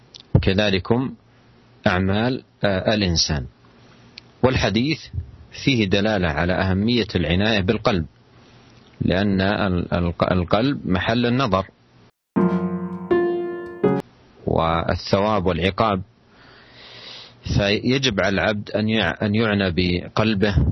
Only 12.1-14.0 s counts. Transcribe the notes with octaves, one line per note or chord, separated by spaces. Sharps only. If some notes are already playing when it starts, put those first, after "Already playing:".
F#2 F3
F4
C#3 F#3 G#4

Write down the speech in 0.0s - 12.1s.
وكذلكم أعمال آه، الإنسان. والحديث فيه دلالة على أهمية العناية بالقلب. لأن القلب محل النظر